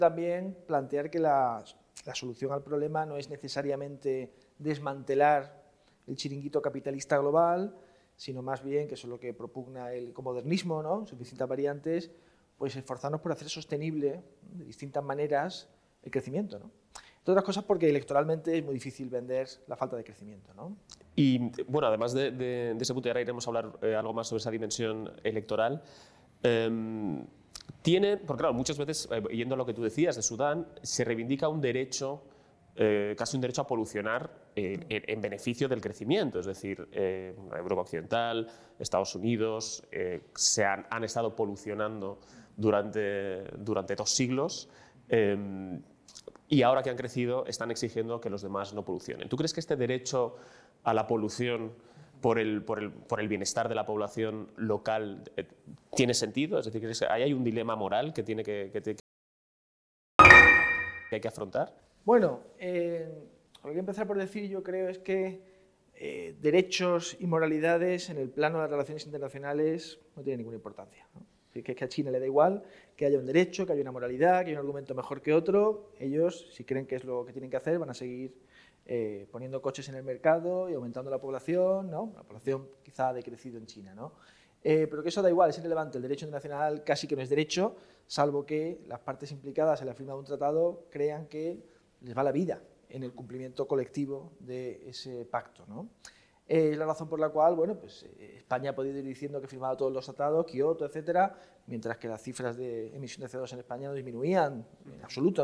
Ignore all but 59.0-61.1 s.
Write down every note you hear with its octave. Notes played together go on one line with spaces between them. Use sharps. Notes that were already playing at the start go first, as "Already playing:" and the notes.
D#6
D7
A#6